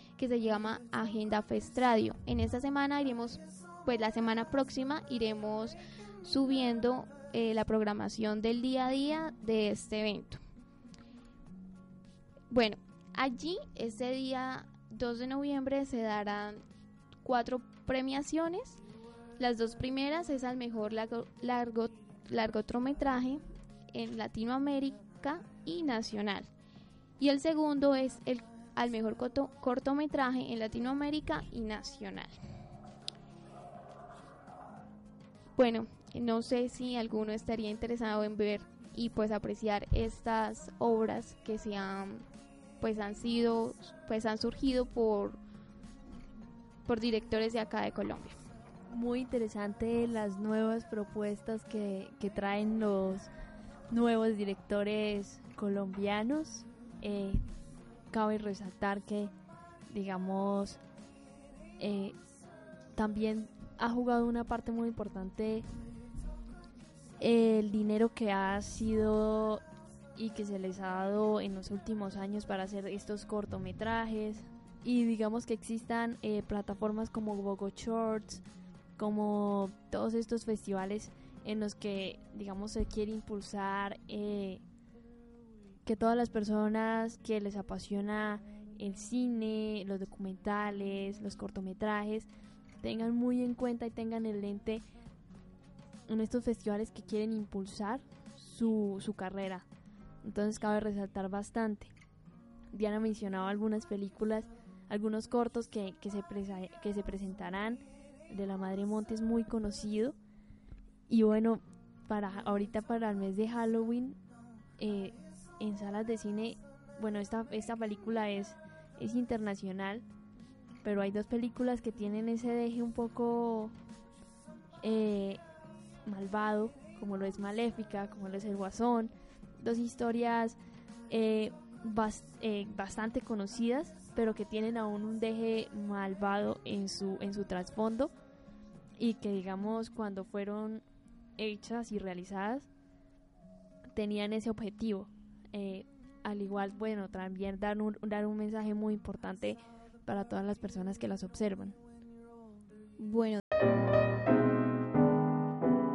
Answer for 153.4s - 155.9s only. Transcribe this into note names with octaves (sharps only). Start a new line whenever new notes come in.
D#5
A#2 G3 C4 D5
D5
D#5
B2 G#3 C4 D#4 E5
D#3 G#3 B3 D4
C#3 E3 G3 B3